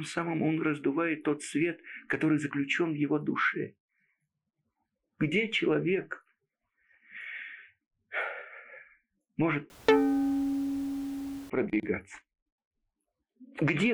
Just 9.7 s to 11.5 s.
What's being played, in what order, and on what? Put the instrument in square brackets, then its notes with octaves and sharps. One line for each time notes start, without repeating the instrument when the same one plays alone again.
[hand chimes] C#4 [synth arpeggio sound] A4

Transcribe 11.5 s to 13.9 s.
продвигаться? Где